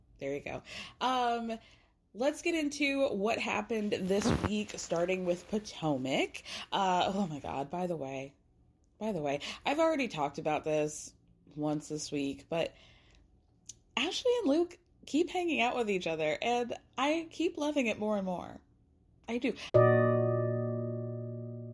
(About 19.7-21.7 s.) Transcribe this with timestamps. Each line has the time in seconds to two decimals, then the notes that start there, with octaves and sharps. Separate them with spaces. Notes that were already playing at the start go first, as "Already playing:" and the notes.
19.74 A#2 F#4 D5 D#5